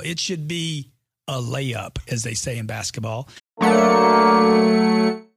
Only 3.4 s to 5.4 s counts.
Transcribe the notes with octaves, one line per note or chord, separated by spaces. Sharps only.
D3 F#3 A3 A#3 C#7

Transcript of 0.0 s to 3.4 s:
It should be a layup, as they say in basketball.